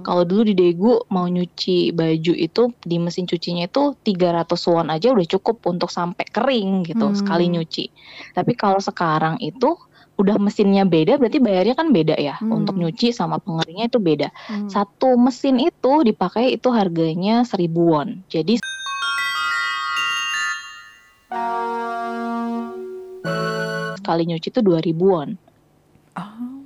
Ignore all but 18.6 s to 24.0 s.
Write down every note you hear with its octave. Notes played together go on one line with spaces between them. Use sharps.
G6
C#6
F6
B6
D#6
A#6
F7
F7
A6
A#3 F#4 F#5 A#5
E3 A3 C#5 E6 F#6